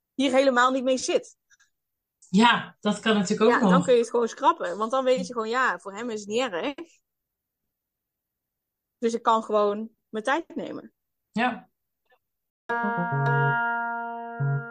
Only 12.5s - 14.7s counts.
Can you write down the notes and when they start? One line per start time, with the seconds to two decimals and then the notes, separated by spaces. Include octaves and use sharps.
12.69 A#3
12.83 G#3
12.97 F3
13.11 C#3
13.26 A#3
14.39 C#3